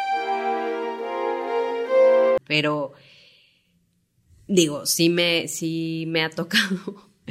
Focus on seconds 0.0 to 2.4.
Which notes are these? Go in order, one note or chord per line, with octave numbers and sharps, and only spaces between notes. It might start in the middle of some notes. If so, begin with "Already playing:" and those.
Already playing: G5
A#3 E4 G4
A#4
C4 F4 G#4 A#4
A#4
A#3 E4 G4 C5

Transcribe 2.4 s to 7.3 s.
Pero, digo, sí me, sí me ha tocado,